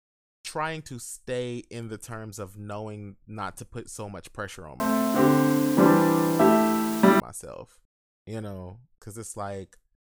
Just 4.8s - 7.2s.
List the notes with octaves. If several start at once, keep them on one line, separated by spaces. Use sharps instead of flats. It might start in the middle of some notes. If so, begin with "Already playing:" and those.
Already playing: A3 C4 A4 C5 E5
D3 C4 G4
E3 G3 D4 C5
A3 E4 G4 E5
G3 E4